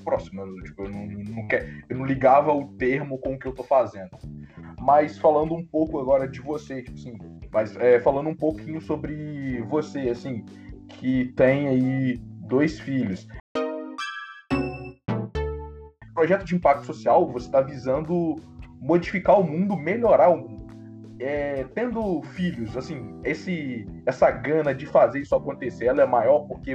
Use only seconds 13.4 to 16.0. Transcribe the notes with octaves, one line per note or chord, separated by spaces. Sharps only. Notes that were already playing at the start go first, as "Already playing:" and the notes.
C4 D#4 A#4 D#5
D6 E6 G6 G#6
C#2 B2 C4 C#4 F#4 E7
A#2 E3 G3 A3
D2 A4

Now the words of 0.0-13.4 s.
próximo. Eu, tipo, eu não, não quer, eu não ligava o termo com o que eu estou fazendo. Mas falando um pouco agora de você, tipo assim, mas é, falando um pouquinho sobre você, assim, que tem aí dois filhos.